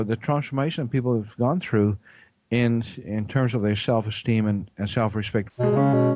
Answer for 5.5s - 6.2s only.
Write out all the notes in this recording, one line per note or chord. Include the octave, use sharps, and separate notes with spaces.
B2
G#3
B2
C#3 C#4
B2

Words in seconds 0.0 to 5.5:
the transformation people have gone through in in terms of their self-esteem and, and self-respect